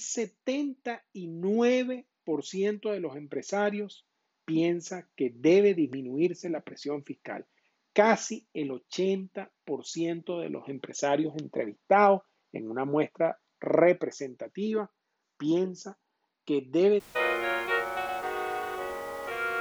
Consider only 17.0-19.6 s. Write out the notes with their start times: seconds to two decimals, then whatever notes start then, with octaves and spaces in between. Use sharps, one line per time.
17.15 A#2 F#3 A#3 F4 B4 D#5
17.42 A#4 C#5
17.68 A#2 F#3 A#3 F#4 A#4
17.95 F#4
18.08 F#4
18.21 D#3 G#3 B3 F#4
18.74 A#2 G#3 C#4
19.28 B2 A#3 F4 F#4 A#4